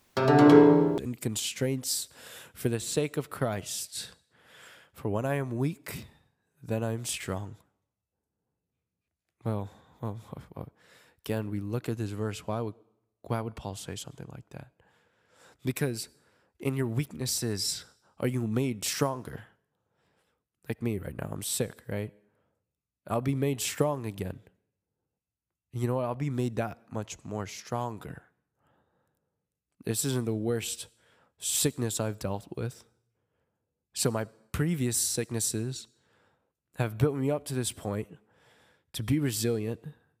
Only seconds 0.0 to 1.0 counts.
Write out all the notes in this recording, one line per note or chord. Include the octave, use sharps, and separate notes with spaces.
C3
D3
A#2
E2